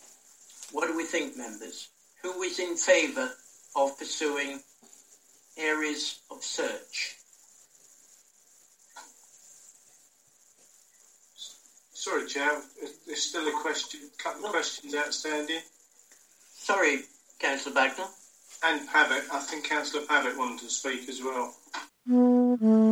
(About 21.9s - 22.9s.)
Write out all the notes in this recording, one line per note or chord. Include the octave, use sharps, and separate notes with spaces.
B3
A3